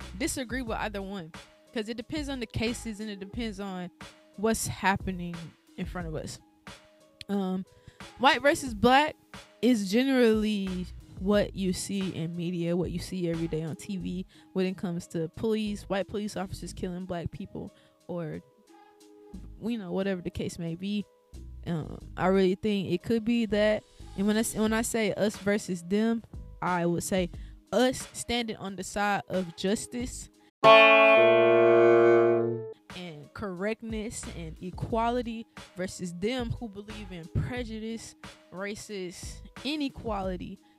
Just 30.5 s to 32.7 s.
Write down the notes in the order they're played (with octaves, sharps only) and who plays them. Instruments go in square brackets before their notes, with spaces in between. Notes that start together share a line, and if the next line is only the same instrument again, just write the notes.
[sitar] A3 [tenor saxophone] C#4
[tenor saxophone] A#2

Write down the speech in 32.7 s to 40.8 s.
and correctness and equality versus them who believe in prejudice, racist, inequality,